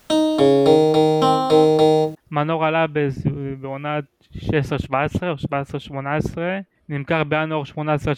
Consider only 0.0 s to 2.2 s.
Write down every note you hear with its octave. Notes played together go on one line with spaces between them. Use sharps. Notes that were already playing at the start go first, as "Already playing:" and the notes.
D#4
C#3
D#3
D#3
C4
D#3
D#3